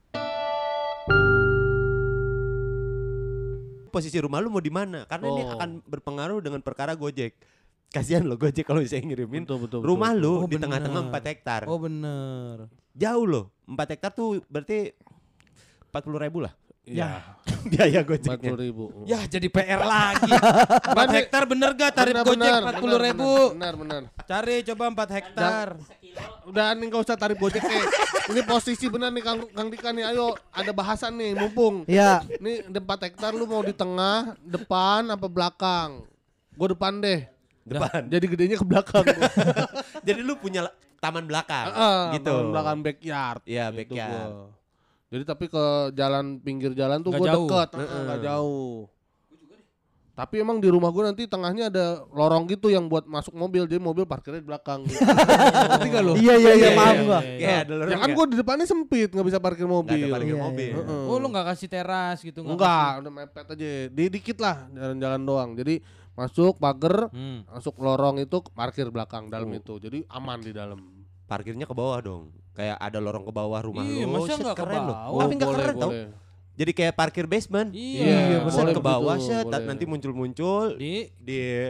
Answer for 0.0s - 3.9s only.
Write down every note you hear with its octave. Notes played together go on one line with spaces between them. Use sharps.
D4 E5
G1 B2 G4 F6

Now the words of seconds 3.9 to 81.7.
posisi rumah lu mau di mana? Karena ini Oh. akan berpengaruh dengan perkara Gojek. Kasihan lo Gojek kalau misalnya ngirimin Betul, betul, rumah betul, lu Oh, di tengah-tengah 4 hektar. Oh bener. Jauh loh. 4 hektar tuh berarti 40 ribu lah. Ya, Biaya 40 Gojeknya. ribu. Ya jadi PR lagi. 4 hektar bener gak tarif Benar, Gojek benar, 40 benar, ribu? Benar, benar. Cari coba 4 hektar. Udah nih gak usah tarik Gojek eh. Ini posisi benar nih Kang, Kang Dika nih. Ayo ada bahasan nih mumpung. ya, Nih 4 hektar lu mau di tengah, depan apa belakang? Gue depan deh. Depan. Jadi gedenya ke belakang. Jadi lu punya taman belakang Ah, gitu. taman belakang backyard. Iya, Gitu backyard. gua. Jadi tapi ke jalan pinggir jalan tuh Nggak gue jauh. deket, nggak jauh. Tapi emang di rumah gue nanti tengahnya ada lorong gitu yang buat masuk mobil, jadi mobil parkirnya di belakang. Gitu. Ngerti nggak lu? iya iya iya Iya, paham iya, gua. Iya, ada lorong Ya kan ya? gue di depannya sempit, nggak bisa parkir Nggak mobil. ada parkir Iya, mobil. Heeh. Oh lu gak kasih teras gitu nggak Enggak, udah mepet aja. Di dikit lah jalan-jalan doang. Jadi masuk pagar, Hmm. masuk lorong itu parkir belakang dalam itu. Jadi aman di dalam. Parkirnya ke bawah dong. Kayak ada lorong ke bawah rumah Iya, lu. masa Shit, nggak ke keren loh. bawah? Tapi nggak boleh, keren tau. boleh. Jadi kayak parkir basement. Iya, Iya, Set boleh ke bawah begitu, set boleh. nanti muncul-muncul Di di